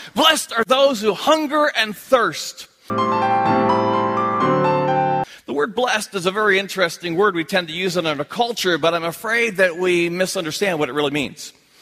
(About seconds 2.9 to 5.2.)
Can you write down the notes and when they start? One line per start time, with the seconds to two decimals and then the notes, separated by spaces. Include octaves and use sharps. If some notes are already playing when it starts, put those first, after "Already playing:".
Already playing: A2 G3 C4 D6
2.98 C6
3.12 A5
3.22 G5
3.45 A2 G3 C4 A5
3.69 B5
3.93 C6
4.17 D6
4.40 D3 F#3 C4 C6
4.64 A5
4.88 G5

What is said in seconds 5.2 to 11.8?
the word blessed is a very interesting word. We tend to use in our culture, but I'm afraid that we misunderstand what it really means.